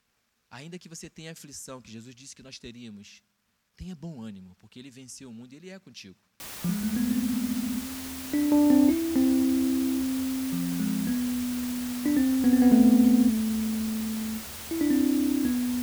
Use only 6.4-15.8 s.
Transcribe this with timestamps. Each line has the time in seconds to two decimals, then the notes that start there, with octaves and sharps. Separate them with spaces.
6.64 F3
6.69 G#3
6.83 A3
6.96 B3
7.11 C4
8.34 D4
8.52 D4
8.70 C4
8.89 E4
9.16 C4
10.52 F3
10.80 G#3
11.07 B3
12.06 D4
12.17 C4
12.44 B3
12.53 C4
12.62 B3
12.72 A3
14.71 E4
14.81 D4
14.90 C4
15.45 B3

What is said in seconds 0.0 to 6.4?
ainda que você tenha aflição, que Jesus disse que nós teríamos, tenha bom ânimo, porque ele venceu o mundo e ele é contigo.